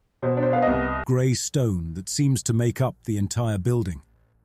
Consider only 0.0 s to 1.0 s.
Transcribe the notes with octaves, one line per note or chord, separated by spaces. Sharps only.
B2 C5
D4
C5
B3 F5
C2 D#5